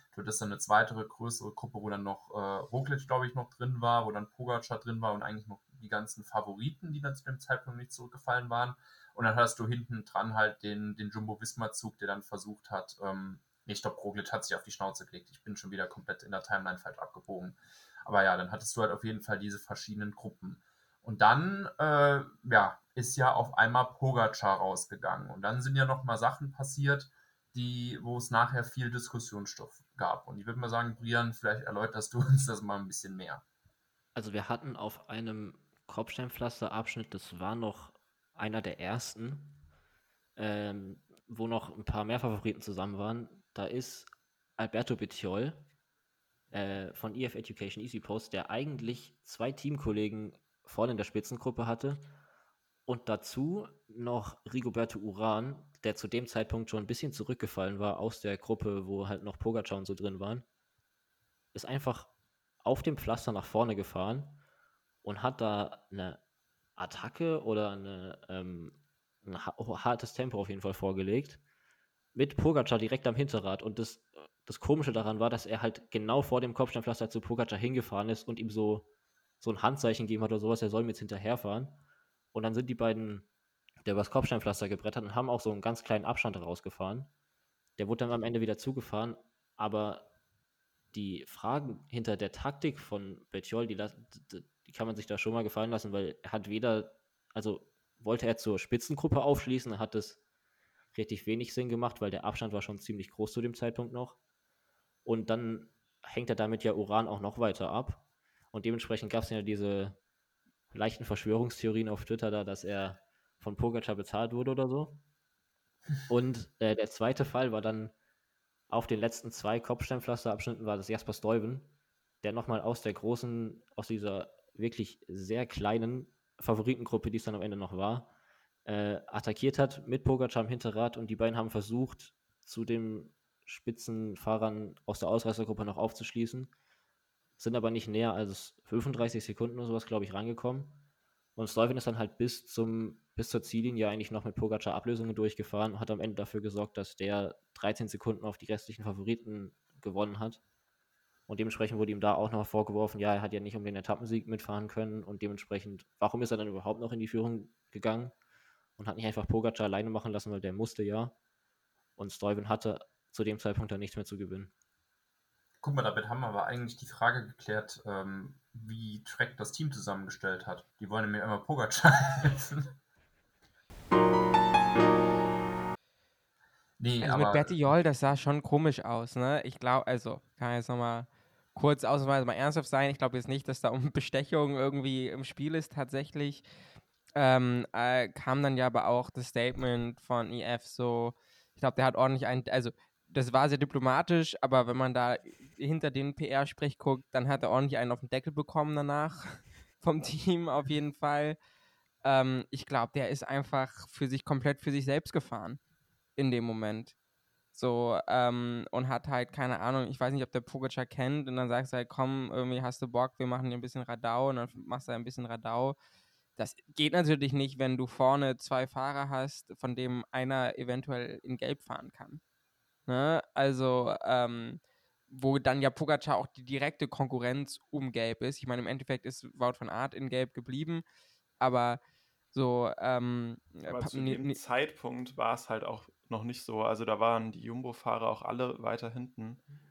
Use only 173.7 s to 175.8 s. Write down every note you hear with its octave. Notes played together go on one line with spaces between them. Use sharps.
A#2 F#3 A#3 D#4 C6
B5
A5
G#5
A#2 F#3 A#3 D#4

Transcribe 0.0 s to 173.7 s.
Du hattest dann eine zweite, größere Gruppe, wo dann noch äh, Roglic, glaube ich, noch drin war, wo dann Pogacar drin war und eigentlich noch die ganzen Favoriten, die dann zu dem Zeitpunkt nicht zurückgefallen waren. Und dann hast du hinten dran halt den, den Jumbo-Visma-Zug, der dann versucht hat, ähm, nee, stopp, Roglic hat sich auf die Schnauze gelegt. Ich bin schon wieder komplett in der Timeline falsch abgebogen. Aber ja, dann hattest du halt auf jeden Fall diese verschiedenen Gruppen. Und dann, äh, ja, ist ja auf einmal Pogacar rausgegangen. Und dann sind ja noch mal Sachen passiert, die, wo es nachher viel Diskussionsstoff gab. Und ich würde mal sagen, Brian, vielleicht erläuterst du uns das mal ein bisschen mehr. Also wir hatten auf einem Kopfsteinpflasterabschnitt, das war noch einer der ersten, ähm, wo noch ein paar mehr Favoriten zusammen waren. Da ist Alberto Bettiol äh, von EF Education Easy Post, der eigentlich zwei Teamkollegen vorne in der Spitzengruppe hatte. Und dazu noch Rigoberto Uran, der zu dem Zeitpunkt schon ein bisschen zurückgefallen war aus der Gruppe, wo halt noch Pogacar und so drin waren, ist einfach auf dem Pflaster nach vorne gefahren und hat da eine Attacke oder eine, ähm, ein hartes Tempo auf jeden Fall vorgelegt. Mit Pogacar direkt am Hinterrad. Und das, das Komische daran war, dass er halt genau vor dem Kopfsteinpflaster zu Pogacar hingefahren ist und ihm so, so ein Handzeichen gegeben hat oder sowas, er soll mir jetzt hinterherfahren. Und dann sind die beiden, der übers Kopfsteinpflaster gebrettert und haben auch so einen ganz kleinen Abstand rausgefahren. Der wurde dann am Ende wieder zugefahren, aber die Fragen hinter der Taktik von Betjol, die, die kann man sich da schon mal gefallen lassen, weil er hat weder, also wollte er zur Spitzengruppe aufschließen, hat es richtig wenig Sinn gemacht, weil der Abstand war schon ziemlich groß zu dem Zeitpunkt noch. Und dann hängt er damit ja Uran auch noch weiter ab. Und dementsprechend gab es ja diese leichten Verschwörungstheorien auf Twitter da, dass er von Pogacar bezahlt wurde oder so. Und äh, der zweite Fall war dann auf den letzten zwei Kopfsteinpflasterabschnitten war das Jasper Stuyven, der nochmal aus der großen, aus dieser wirklich sehr kleinen Favoritengruppe, die es dann am Ende noch war, äh, attackiert hat mit Pogacar im Hinterrad und die beiden haben versucht, zu den Spitzenfahrern aus der Ausreißergruppe noch aufzuschließen sind aber nicht näher als 35 Sekunden oder sowas, glaube ich, rangekommen. Und Stuyven ist dann halt bis zum bis zur Ziellinie eigentlich noch mit Pogacar Ablösungen durchgefahren und hat am Ende dafür gesorgt, dass der 13 Sekunden auf die restlichen Favoriten gewonnen hat. Und dementsprechend wurde ihm da auch noch vorgeworfen, ja, er hat ja nicht um den Etappensieg mitfahren können und dementsprechend, warum ist er dann überhaupt noch in die Führung gegangen und hat nicht einfach Pogacar alleine machen lassen, weil der musste ja. Und Stuyven hatte zu dem Zeitpunkt dann nichts mehr zu gewinnen. Guck mal, damit haben wir aber eigentlich die Frage geklärt, ähm, wie Trek das Team zusammengestellt hat. Die wollen mir immer Pogacar helfen.